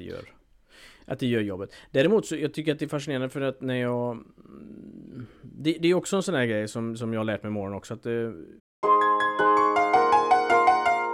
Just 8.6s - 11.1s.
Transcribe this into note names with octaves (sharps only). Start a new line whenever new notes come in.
G#3 D#4 G#4 C5 C6
G#6
G#6
G#3 D#4 G#4 C5 F#6
C#6
F5
A#3 F4 A#4 F#5
G#5
F#5
A#3 F4 A#4 F5
F#5
F5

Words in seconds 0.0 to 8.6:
gör att det gör jobbet. Däremot så jag tycker att det är fascinerande för att när jag... Mm, det, det är också en sån här grej som, som jag har lärt mig imorgon också att eh,